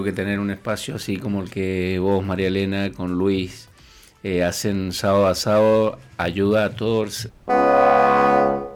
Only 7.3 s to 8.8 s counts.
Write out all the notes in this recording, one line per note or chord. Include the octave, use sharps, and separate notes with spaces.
C#2 B3